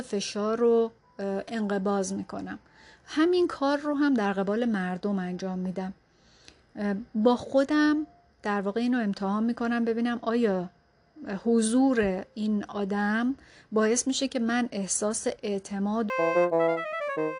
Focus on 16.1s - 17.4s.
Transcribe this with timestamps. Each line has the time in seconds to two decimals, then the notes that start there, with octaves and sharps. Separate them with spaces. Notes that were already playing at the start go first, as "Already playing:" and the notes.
Already playing: C5
16.19 E3
16.35 F3
16.52 E3
16.59 E5
16.67 F5
16.76 E5
16.84 D#5
16.92 E5
17.00 D5
17.08 C#5
17.17 D#3 C5